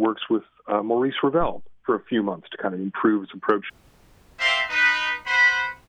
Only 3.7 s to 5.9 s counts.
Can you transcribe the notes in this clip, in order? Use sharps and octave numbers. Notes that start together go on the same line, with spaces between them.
A#3 C4 C5 E5 F5 C6
D#4 B4
B4 C5 F#5 B5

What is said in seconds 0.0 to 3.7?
works with uh, Maurice Ravel for a few months to kind of improve his approach